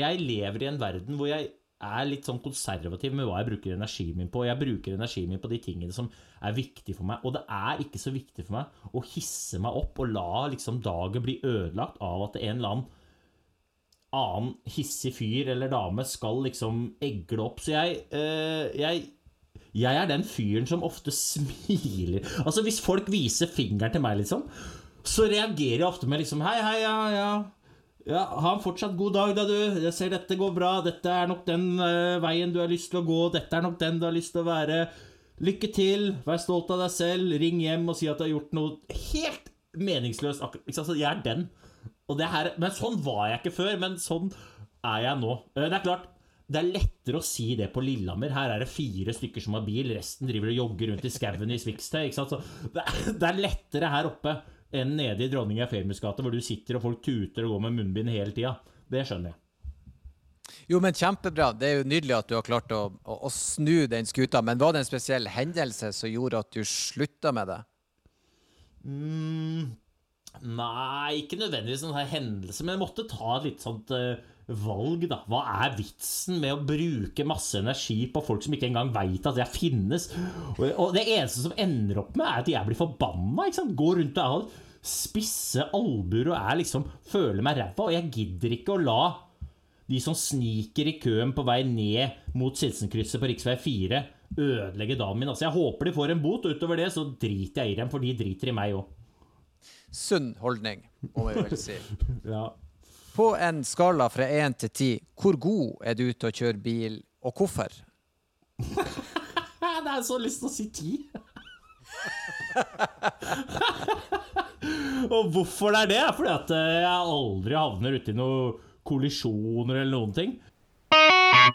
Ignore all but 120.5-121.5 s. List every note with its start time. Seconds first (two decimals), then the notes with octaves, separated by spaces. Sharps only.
120.92 D#4
121.10 F#4
121.34 B2